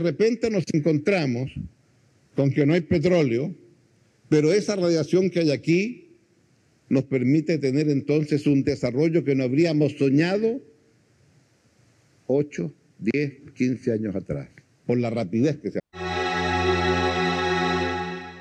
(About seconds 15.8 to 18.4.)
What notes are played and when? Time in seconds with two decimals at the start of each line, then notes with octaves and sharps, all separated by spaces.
15.92 F2 F#4 G#5 E6 A#6 B6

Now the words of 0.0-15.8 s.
repente nos encontramos con que no hay petróleo, pero esa radiación que hay aquí nos permite tener entonces un desarrollo que no habríamos soñado 8, 10, 15 años atrás, por la rapidez que se